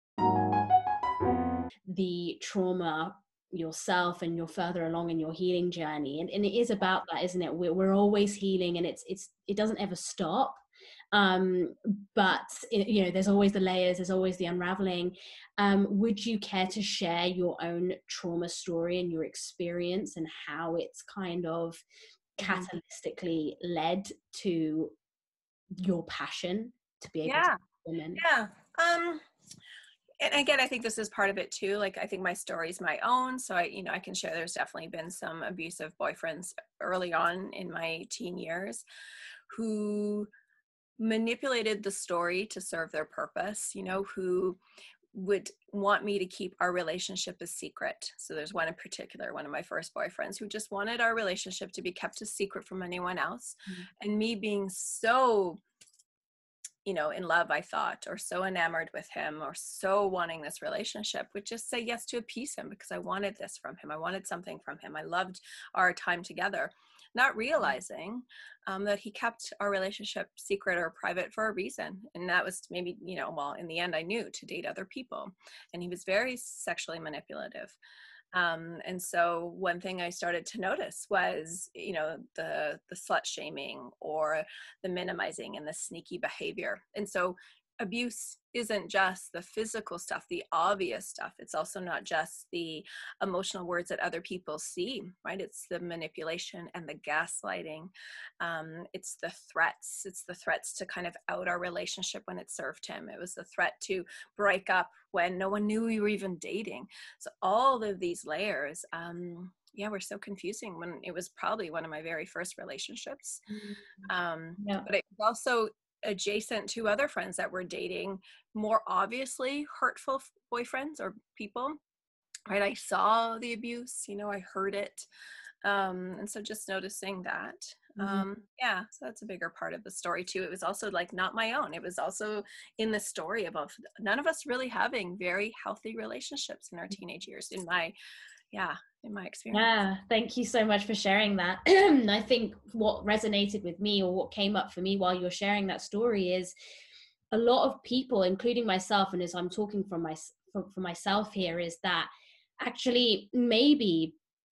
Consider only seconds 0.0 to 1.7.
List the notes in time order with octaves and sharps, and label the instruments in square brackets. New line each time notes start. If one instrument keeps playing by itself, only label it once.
[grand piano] G#2 F#3 A#3 A#5
G#5
G#5
F#5
G#5
B5
F2 F3 B3